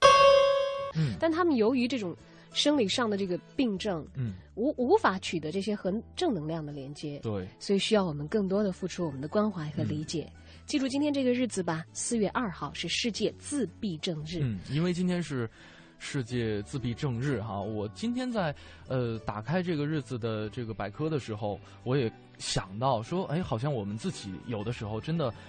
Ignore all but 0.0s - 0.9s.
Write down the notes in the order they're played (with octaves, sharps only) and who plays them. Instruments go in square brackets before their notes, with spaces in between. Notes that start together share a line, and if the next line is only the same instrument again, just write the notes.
[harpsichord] C5 C#5